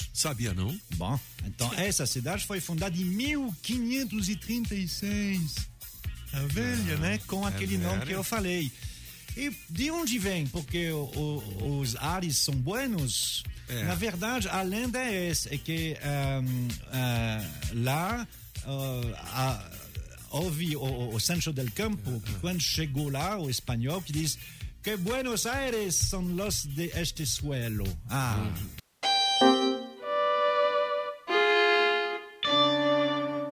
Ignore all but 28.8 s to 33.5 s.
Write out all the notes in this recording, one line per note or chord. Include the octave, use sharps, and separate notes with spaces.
G5
A#3 C4 G4
B4 D5
F4 G#4
C#3 D4 D5